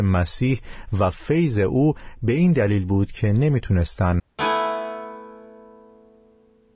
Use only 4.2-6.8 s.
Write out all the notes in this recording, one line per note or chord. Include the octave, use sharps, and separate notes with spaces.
A3 B3 E4 G#5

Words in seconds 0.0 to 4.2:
مسیح و فیض او به این دلیل بود که نمی‌تونستن